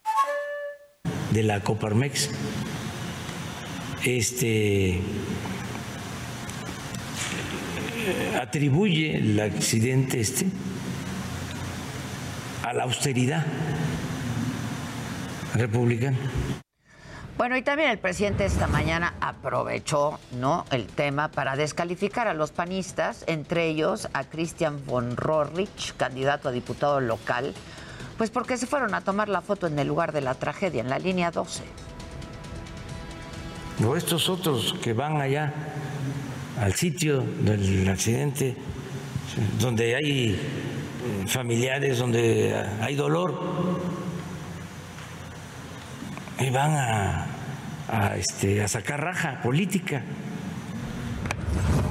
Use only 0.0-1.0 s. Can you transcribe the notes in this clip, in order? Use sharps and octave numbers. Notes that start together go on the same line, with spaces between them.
A5
C#6
D5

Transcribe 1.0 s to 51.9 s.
de la Coparmex este, atribuye el accidente este a la austeridad republicana. Bueno, y también el presidente esta mañana aprovechó, ¿no? el tema para descalificar a los panistas, entre ellos a Christian von Rohrich, candidato a diputado local, pues porque se fueron a tomar la foto en el lugar de la tragedia, en la línea 12. O estos otros que van allá al sitio del accidente, donde hay familiares donde hay dolor y van a, este, a sacar raja política.